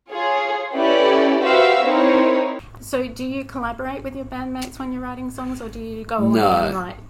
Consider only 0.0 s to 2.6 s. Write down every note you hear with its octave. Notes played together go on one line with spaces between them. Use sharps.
F4 G#4 C#5
C#4 E4 G4 A4 B4 D5
F#4 G4 B4 C5 E5 F5
C4 D#4 E4 A#4 C5 C#5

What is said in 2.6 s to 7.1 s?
So, do you collaborate with your bandmates when you're writing songs, or do you go no, and write?